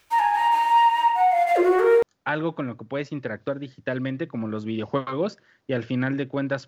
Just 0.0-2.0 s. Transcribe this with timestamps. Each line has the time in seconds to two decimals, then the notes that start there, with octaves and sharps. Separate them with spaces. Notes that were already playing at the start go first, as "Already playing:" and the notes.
0.11 A#5
0.19 G#5
0.35 A#5
0.51 A#5
1.15 F#5
1.32 F5
1.47 F5
1.56 F4
1.64 F#4
1.80 A#4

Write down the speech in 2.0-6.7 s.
algo con lo que puedes interactuar digitalmente como los videojuegos y al final de cuentas